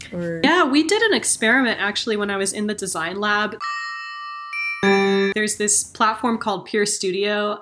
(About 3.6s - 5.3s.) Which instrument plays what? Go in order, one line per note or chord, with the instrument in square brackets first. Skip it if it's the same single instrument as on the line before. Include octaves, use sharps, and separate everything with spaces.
[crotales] D6 E6 A#6
D7
[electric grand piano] G3 [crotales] G#6 A6 D7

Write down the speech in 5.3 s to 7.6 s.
There's this platform called Peer Studio.